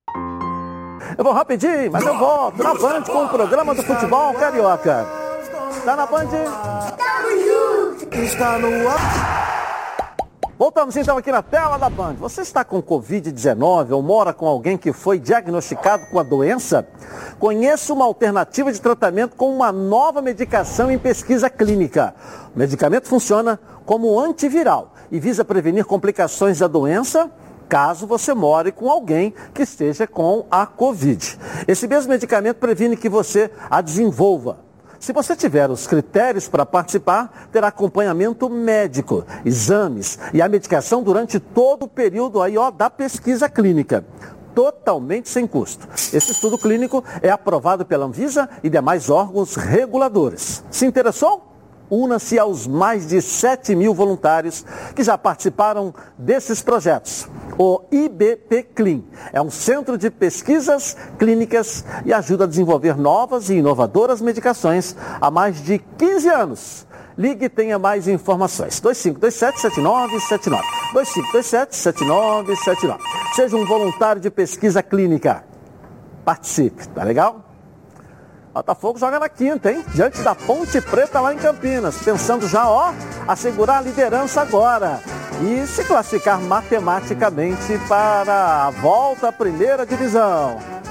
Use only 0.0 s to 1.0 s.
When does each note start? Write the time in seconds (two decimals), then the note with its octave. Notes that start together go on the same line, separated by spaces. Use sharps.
0.08 A#5
0.14 F2 C6
0.41 F3 C6